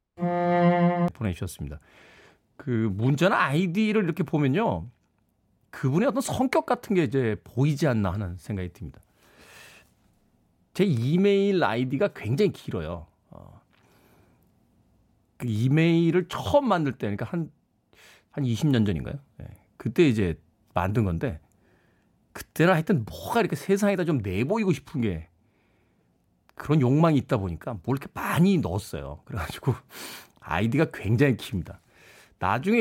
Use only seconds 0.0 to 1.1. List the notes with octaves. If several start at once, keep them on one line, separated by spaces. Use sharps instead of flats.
F3